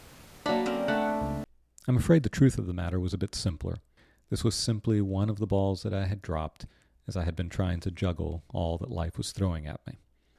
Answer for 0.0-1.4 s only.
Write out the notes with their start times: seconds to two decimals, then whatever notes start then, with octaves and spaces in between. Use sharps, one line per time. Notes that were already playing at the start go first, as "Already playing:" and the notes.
0.46 F#3 A3 A#3 D4 B5
0.66 D3 C4 C#4 A#4
0.88 A3 D4 D5 F#5
1.21 C#2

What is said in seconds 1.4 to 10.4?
I'm afraid the truth of the matter was a bit simpler. This was simply one of the balls that I had dropped as I had been trying to juggle all that life was throwing at me.